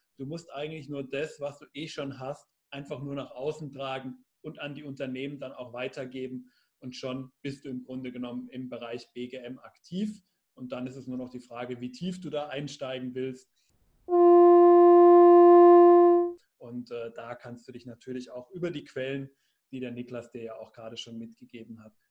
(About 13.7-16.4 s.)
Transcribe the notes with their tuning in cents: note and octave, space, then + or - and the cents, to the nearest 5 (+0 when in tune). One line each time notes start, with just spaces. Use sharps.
F4 -5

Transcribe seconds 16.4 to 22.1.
Und äh, da kannst du dich natürlich auch über die Quellen, die der Niklas dir ja auch gerade schon mitgegeben hat,